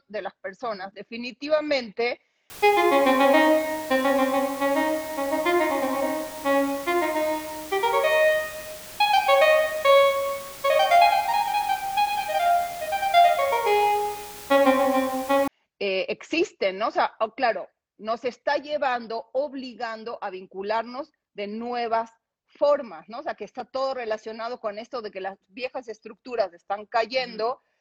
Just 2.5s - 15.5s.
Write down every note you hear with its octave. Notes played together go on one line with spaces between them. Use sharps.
G#4
F4
C#4
C4
C#4
D#4
C4
C#4
C4
C#4
C#4
D#4
C#4
D#4
F4
D#4
C#4
C4
C#4
D#4
C#4
F4
D#4
D#4
G4
A#4
C#5
D#5
G#5
G5
C#5
D#5
C#5
C#5
D#5
G5
F5
G#5
G5
A#5
G#5
G5
G#5
G5
G#5
G#5
G5
D#5
G5
F5
D#5
G5
G5
F5
D#5
C#5
A#4
G#4
C#4
C4
C#4
C4
C#4